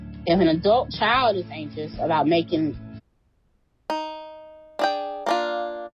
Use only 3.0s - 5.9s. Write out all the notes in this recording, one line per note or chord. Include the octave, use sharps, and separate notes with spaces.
D#4
D4 G#4 G5
A#3 D4 F4